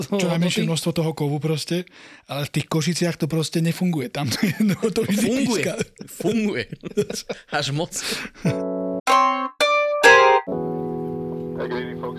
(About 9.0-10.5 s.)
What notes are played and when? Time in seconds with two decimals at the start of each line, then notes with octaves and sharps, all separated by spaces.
9.07 C4 C#5 C6
9.61 D5
10.03 G4 G#4 A#4 C5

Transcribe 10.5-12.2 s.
Hey, good evening, folks.